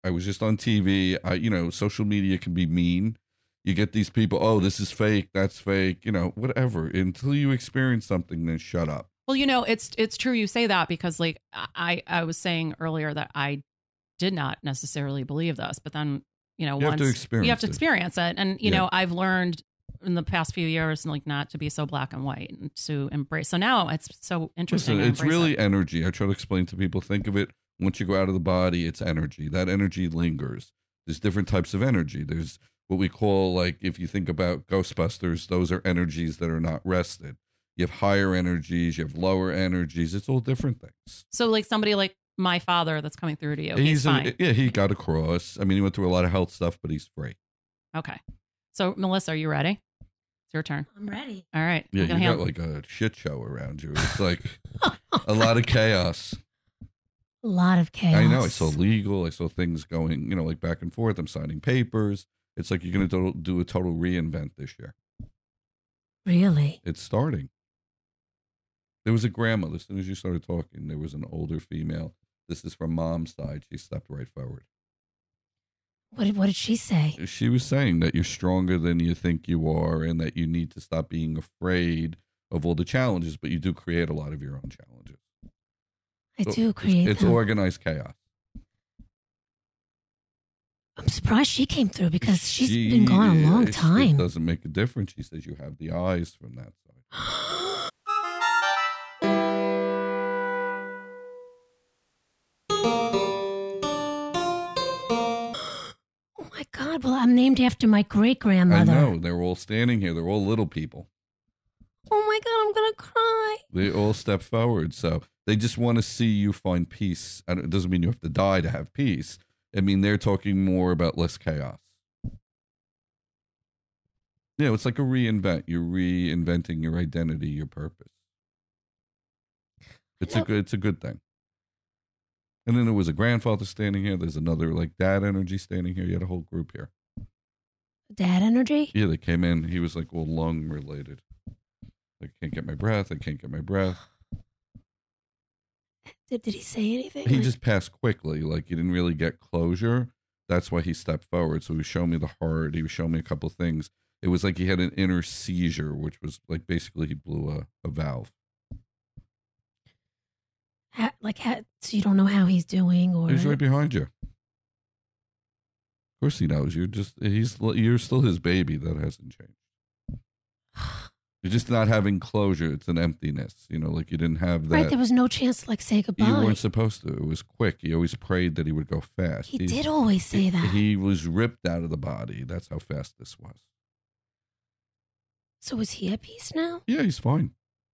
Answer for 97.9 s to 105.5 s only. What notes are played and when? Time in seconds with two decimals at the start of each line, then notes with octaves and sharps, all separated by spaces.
98.08 G#4 D#6 E6
98.23 F4
98.40 A5 A#5 F6
98.62 D5 G5 A5
98.76 B5 E6
99.22 G3 E4 B4
102.70 G#4
102.84 A#3
103.13 G3
103.83 D4
104.34 F4
104.77 C5
105.10 A#3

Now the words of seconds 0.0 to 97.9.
I was just on TV. I, you know, social media can be mean. You get these people. Oh, this is fake. That's fake. You know, whatever. Until you experience something, then shut up. Well, you know, it's it's true you say that because like I I was saying earlier that I did not necessarily believe this, but then you know You have once to experience you have to it. experience it, and you Yeah. know I've learned in the past few years like not to be so black and white and to embrace. So now it's so interesting. Listen, it's really it. energy. I try to explain to people. Think of it. Once you go out of the body, it's energy. That energy lingers. There's different types of energy. There's what we call like if you think about Ghostbusters, those are energies that are not rested. You have higher energies. You have lower energies. It's all different things. so like somebody like my father that's coming through to you. He's, a- fine. yeah, he got across. I mean, he went through a lot of health stuff, but he's free. okay. So Melissa, are you ready? It's your turn. I'm ready. All right. Yeah, I'm you gonna got hand- like a shit show around you. It's like a lot of chaos. A lot of chaos. I know. I saw legal. I saw things going, you know, like back and forth. I'm signing papers. It's like you're going to do, do a total reinvent this year. Really? It's starting. There was a grandmother. As soon as you started talking, there was an older female. This is from mom's side. She stepped right forward. What did, what did she say? She was saying that you're stronger than you think you are and that you need to stop being afraid of all the challenges, but you do create a lot of your own challenges. I So do it's- create It's, them. organized chaos. I'm surprised she came through because she's She- been gone a long time. It doesn't make a difference. She says you have the eyes from that side.